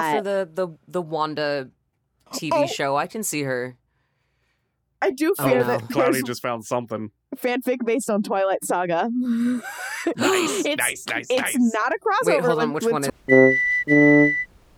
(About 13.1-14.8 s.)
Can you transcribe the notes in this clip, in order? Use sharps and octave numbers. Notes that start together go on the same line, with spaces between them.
C3 B6
D3 B6